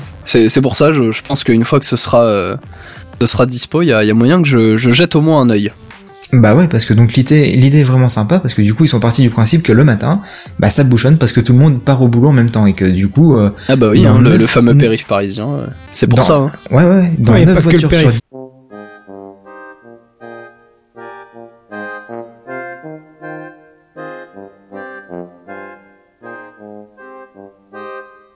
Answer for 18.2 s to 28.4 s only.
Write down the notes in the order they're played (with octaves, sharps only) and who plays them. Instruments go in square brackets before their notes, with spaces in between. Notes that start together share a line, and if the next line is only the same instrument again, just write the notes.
[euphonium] C3
[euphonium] G#2 [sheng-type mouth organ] G#4 D#5 G5
[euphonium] G2
[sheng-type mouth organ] D#4 G4 C5
[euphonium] A#2
[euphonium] A#2 [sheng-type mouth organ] G#4 D#5 G5
[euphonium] A#2 [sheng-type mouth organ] G4 A#4 D5 G#5
[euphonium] A#2
[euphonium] G#2 [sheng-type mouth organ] G#4 C5 D#5 G5
[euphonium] A#2
[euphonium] C3 [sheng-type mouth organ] F4 C5 F5
[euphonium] D#3
[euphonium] D#3 [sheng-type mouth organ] F4 C5 G5
[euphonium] D#3 [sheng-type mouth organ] C4 F4 G#4 C5 D#5
[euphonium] G2
[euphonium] G2 [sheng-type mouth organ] C4 G4 D5 G5
[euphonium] F2
[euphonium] G2 [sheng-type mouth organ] F4 C5 F5 G#5
[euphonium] A#2 [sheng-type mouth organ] D#4 G#4 C5 G5
[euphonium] G#2
[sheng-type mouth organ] C4 G4 C5
[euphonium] G2
[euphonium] G#2 [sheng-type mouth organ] G4 C5 D#5 G5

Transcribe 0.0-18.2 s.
c'est pour ça, je, je pense qu'une fois que ce sera, ce sera dispo, il y a, il y a moyen que je, je jette au moins un œil. Bah ouais, parce que donc l'idée, l'idée est vraiment sympa parce que du coup ils sont partis du principe que le matin, bah ça bouchonne parce que tout le monde part au boulot en même temps et que du coup, euh, Ah bah oui, hein, le, fameux périph' parisien. C'est pour Dans- ça. Hein, ouais ouais, dans Ouais, y a 9 pas que le voitures sur périph' 10,